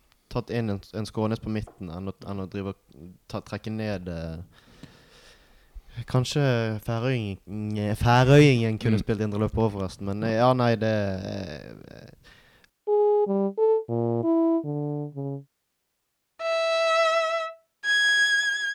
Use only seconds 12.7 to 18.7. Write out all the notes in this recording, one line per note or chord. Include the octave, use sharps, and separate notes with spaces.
G#4
G3
A4
A#2
E4
D3
C#3
E5
G#6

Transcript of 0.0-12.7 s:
tatt inn en, en Skånes på midten enn å, enn å drive ta, trekke ned eh, Kanskje Færøying- Færøyingen kunne Mm. spilt indreløp på, forresten. Men eh, ja, nei, det eh,